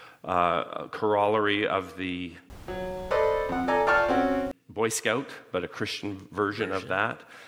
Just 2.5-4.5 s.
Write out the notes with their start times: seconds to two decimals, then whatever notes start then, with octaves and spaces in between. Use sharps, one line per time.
2.68 F#3
3.11 A4 B4 C5 D5 D#5
3.49 F2 F#5
3.68 A4 D5 G#5 A#5
3.87 F4 D5 G5 A5 C#6 F6
4.08 C4 C#4 F#4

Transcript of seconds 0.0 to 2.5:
uh, corollary of the